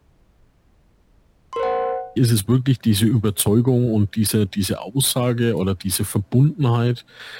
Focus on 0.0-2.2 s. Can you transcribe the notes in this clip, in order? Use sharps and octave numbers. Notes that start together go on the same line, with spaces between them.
A#4 C5 F#5 C6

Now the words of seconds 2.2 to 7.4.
ist es wirklich diese Überzeugung und diese, diese Aussage oder diese Verbundenheit